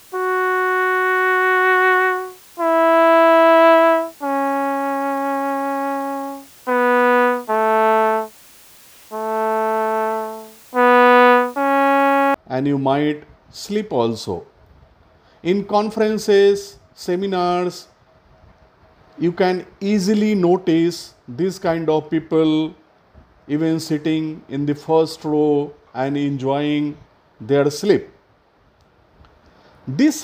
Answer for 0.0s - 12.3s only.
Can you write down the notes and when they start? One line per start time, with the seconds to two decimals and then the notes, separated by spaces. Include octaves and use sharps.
0.15 F#4
2.60 E4
4.22 C#4
6.68 B3
7.49 A3
9.13 A3
10.75 B3
11.57 C#4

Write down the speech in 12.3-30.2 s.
and you might sleep also. In conferences, seminars, you can easily notice this kind of people even sitting in the first row and enjoying their sleep. This